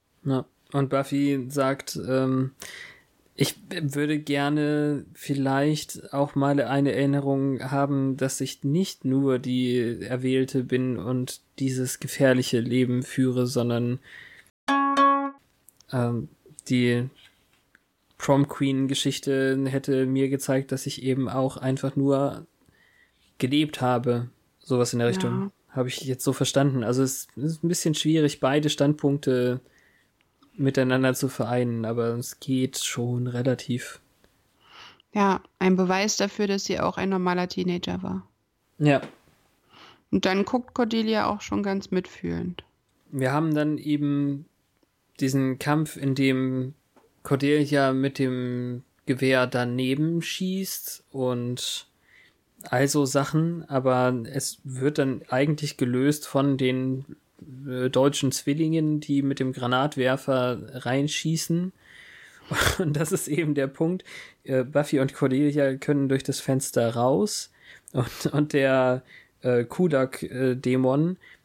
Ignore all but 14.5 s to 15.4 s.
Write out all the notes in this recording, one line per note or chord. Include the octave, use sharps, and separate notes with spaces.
C#4
C#4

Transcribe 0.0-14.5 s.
Ja. Und Buffy sagt, ähm, ich würde gerne vielleicht auch mal eine Erinnerung haben, dass ich nicht nur die Erwählte bin und dieses gefährliche Leben führe, sondern